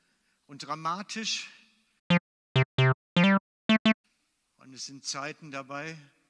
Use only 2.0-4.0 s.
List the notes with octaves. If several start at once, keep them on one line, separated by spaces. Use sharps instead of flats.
F3
C3
C3
F3
G3
A3
A3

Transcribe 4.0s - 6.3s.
Und es sind Zeiten dabei,